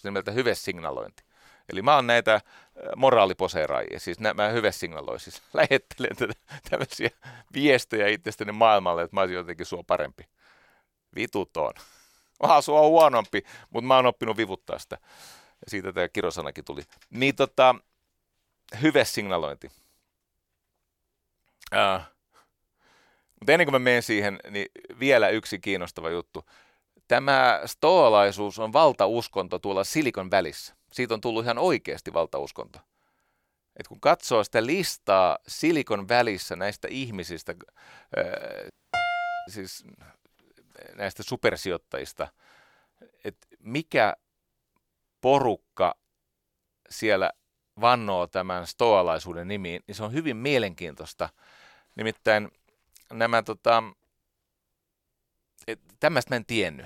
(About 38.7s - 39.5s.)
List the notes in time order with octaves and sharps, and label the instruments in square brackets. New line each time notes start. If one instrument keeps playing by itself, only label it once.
[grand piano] F5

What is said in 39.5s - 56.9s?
siis näistä supersijoittajista, että mikä porukka siellä vannoo tämän stoalaisuuden nimiin, niin se on hyvin mielenkiintoista. Nimittäin nämä tota, tämmöistä mä en tiennyt,